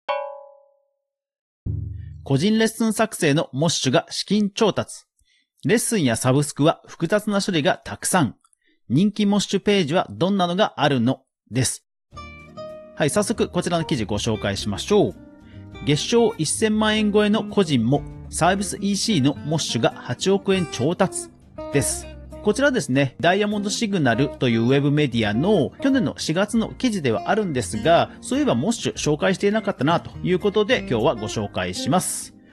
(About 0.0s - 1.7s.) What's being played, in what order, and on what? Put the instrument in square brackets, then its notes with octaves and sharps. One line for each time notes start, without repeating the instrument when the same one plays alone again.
[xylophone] C#5 D5 G#5 A5 B5 C#6